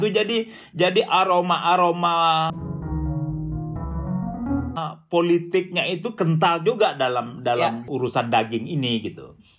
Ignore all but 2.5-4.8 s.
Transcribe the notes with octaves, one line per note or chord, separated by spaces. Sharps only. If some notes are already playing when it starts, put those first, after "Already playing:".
Already playing: E3
F#2 C#3
C#2 D#3
C#3
A#1
A#2
C#2 E3
E3
C#3
F#3
F#1 A#3
B3
E2 B2 C#4
B3